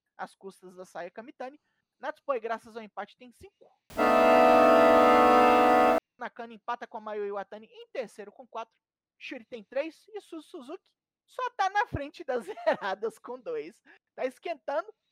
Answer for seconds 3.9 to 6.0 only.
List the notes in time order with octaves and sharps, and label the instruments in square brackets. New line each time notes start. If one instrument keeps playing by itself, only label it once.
[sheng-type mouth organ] A3 B3 D4 D#4 E5 F5